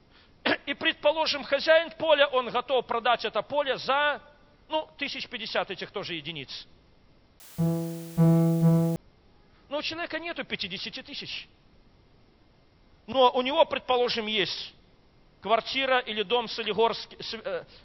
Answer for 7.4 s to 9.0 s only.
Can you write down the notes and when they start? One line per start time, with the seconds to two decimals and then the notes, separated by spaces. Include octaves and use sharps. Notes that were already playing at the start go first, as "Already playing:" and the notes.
7.59 E3
8.18 E3
8.62 E3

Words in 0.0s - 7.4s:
И, предположим, хозяин поля, он готов продать это поле за, ну, тысяч пятьдесят этих тоже единиц.